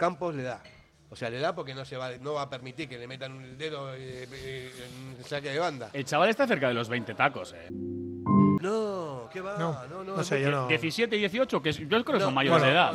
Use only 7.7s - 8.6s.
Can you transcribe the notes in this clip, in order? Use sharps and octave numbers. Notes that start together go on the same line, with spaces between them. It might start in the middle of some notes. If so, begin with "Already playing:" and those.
Already playing: G2 F3 C4
G2 D3 G3 C6